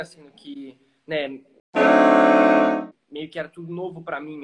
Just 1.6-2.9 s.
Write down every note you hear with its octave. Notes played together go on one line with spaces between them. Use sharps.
F#3 A3 C4 D4 D#4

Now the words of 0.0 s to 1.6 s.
sendo que né,